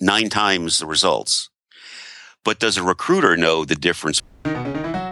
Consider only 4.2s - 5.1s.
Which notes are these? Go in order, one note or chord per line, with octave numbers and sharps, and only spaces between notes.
D#3 D#4
B2 B3
C#3 C#4
D#3 D#4
E3 E4
F#3 F#4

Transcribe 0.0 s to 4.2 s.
nine times the results. But does a recruiter know the difference